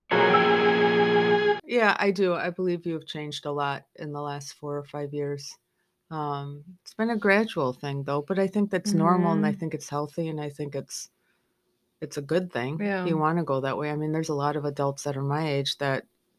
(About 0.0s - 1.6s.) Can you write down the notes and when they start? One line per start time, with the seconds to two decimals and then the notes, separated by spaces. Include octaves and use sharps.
0.11 B2 F#3 A#3 F4 G#4 A4 C#5
0.29 F3 A#3 G4 G5 E6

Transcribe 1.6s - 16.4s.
Yeah, I do. I believe you have changed a lot in the last four or five years. Um, it's been a gradual thing though, but I think that's normal and I Mhm. think it's healthy and I think it's it's a good thing. Yeah. You want to go that way. I mean, there's a lot of adults that are my age that